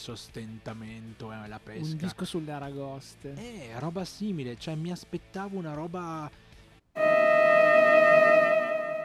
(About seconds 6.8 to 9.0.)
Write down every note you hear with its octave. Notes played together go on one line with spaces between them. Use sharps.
D#5 E5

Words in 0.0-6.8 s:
sostentamento è la pesca Un disco sulle aragoste. eh, roba simile, cioè mi aspettavo una roba